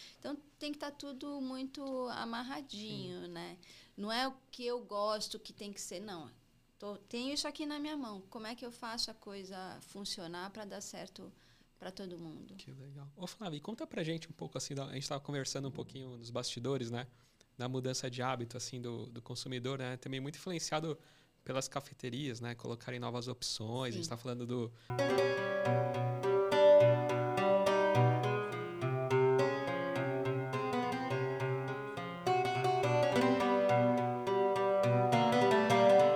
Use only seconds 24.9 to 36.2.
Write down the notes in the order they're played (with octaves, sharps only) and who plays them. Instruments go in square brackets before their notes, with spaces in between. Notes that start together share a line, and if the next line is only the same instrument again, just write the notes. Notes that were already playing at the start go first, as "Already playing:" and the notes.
Already playing: [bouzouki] B2
C#4
G3 C4
C#4
G3
B2
B2
G3
G3 D4
B2
B2
G3
G3 D#4
B2
G#3
F3
C3
C3
G#3 C#4
F3
C3
C3
G#3 C4
B3
F3
C4
C3 C#4
C3
G#3
F3
C3 F#4
F#4
C3
F#4
B2 D4
C#4
G3 B3
C4
G3 B3
B2
B2
G3
G3
B2
D3 A#3
B3
G3
A3
G3 A#3
B3
D3